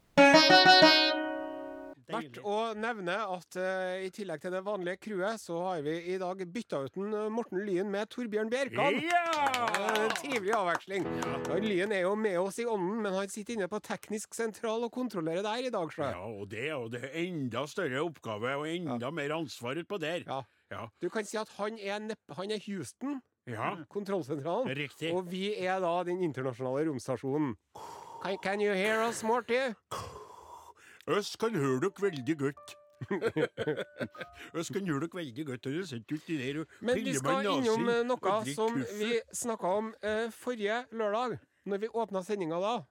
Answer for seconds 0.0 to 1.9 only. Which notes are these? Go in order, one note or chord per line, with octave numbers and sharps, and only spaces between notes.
C#4
D#4
F#4
F#4
D#4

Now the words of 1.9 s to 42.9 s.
Verdt å nevne at uh, i tillegg til det vanlige crewet, så har vi i dag bytta ut en Morten Lyen med Torbjørn Bjerkan. Ja! Trivelig avveksling. Ja. Lyen er jo med oss i ånden, men han sitter inne på teknisk sentral og kontrollerer der i dag. Ja, og det, og det er enda større oppgave og enda mer ansvar utpå der. Ja. Ja. Du kan si at han er, han er Houston, ja. kontrollsentralen, Riktig. og vi er da den internasjonale romstasjonen. Can, can you hear us, Morty? Øss kan høre dere veldig godt. Øss kan høre dere veldig godt. Og det sitter uti der og Men vi skal innom eh, noe som vi snakka om eh, forrige lørdag, når vi åpna sendinga da.